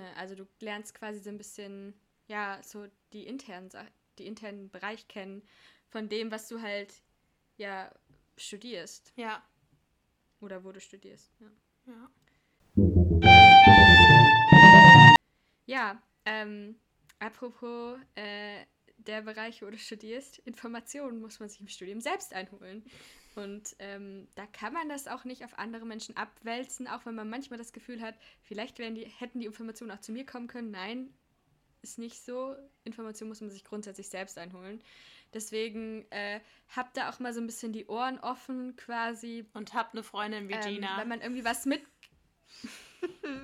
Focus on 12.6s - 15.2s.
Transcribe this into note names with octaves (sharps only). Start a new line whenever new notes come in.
G2
F2
F2
E2
F2 A2 G5
G2 A#2 A5
E2 G2
F2
F2
A#2 D3
D3 F3 A#5
E3 G3
E3 G3
D3 F3
A#2 D3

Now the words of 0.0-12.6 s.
Also du lernst quasi so ein bisschen, ja, so die internen, die internen Bereich kennen von dem, was du halt, ja, studierst. Ja, oder wo du studierst. Ja, ja.